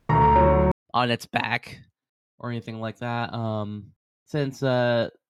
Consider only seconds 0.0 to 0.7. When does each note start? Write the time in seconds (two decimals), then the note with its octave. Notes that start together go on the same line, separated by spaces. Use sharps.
0.09 D2 A#5
0.36 F#3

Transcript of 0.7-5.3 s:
on its back or anything like that. Um, since uh